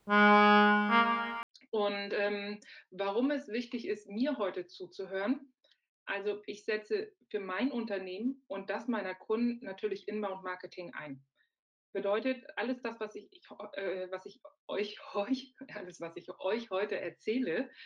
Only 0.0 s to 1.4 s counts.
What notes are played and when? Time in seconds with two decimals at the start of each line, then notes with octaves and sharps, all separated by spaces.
0.10 G#3
0.90 A#3